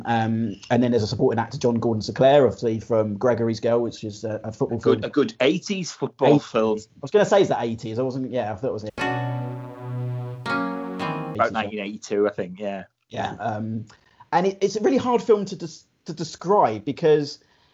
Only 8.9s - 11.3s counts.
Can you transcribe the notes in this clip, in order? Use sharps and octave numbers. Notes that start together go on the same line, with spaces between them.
B2 C#4 D4 F#4
F#3 A#3 C#4
D#3 E3 C4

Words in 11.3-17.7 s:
About 1982, I think. Yeah. Yeah, um, and it, it's a really hard film to des- to describe because